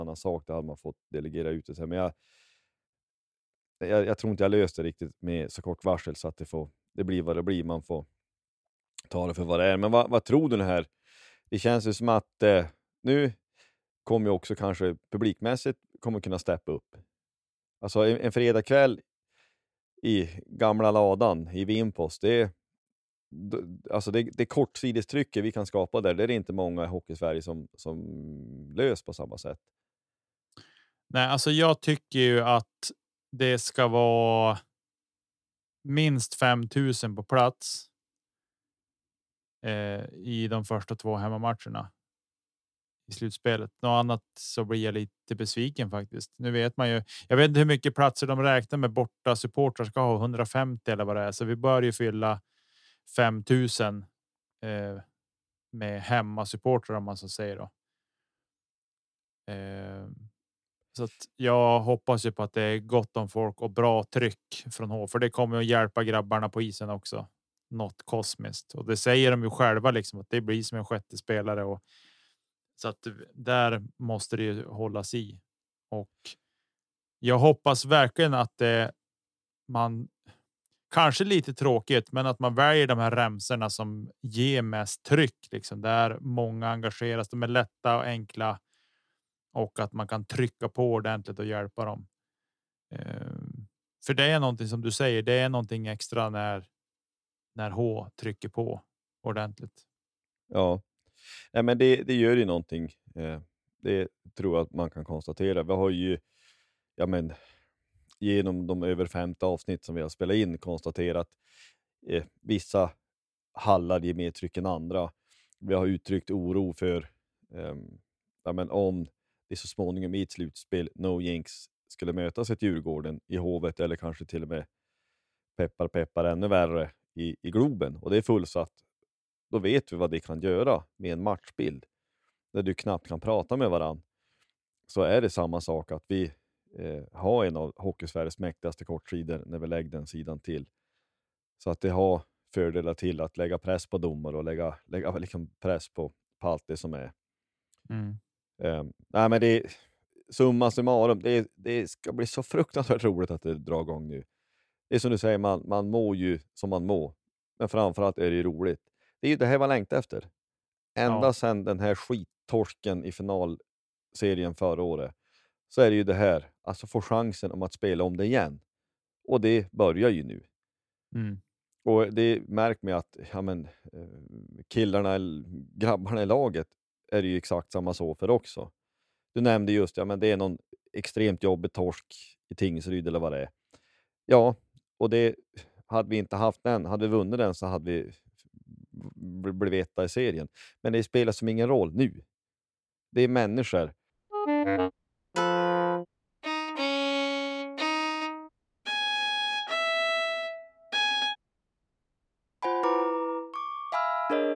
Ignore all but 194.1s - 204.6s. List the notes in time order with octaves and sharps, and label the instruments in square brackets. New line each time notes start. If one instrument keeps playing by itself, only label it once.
[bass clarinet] G#4
D4
G2
F#2
[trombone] F3 [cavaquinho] A4 B4
[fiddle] D#4
C#4
D#4
[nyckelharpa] G#5
E5
G#5
[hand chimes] F4 C5 F#5 G#5 B5
E4 B4 A#5 D6
C#6 D6
E5 F5 G#5 B5 E6 F6
D4 G#4 A#4 C#5 D#5